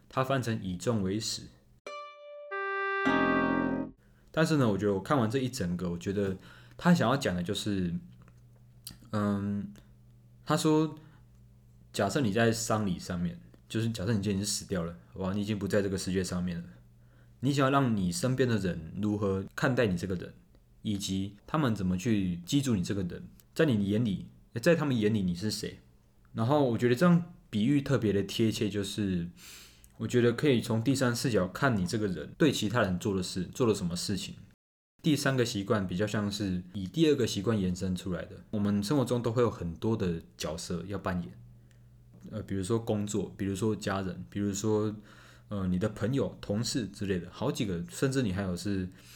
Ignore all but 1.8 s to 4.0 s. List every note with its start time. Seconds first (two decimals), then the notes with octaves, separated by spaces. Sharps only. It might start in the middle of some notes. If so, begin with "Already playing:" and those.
1.87 D5
2.52 G4
3.05 F1 C#4 D#4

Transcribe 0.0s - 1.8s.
他翻成以终为始，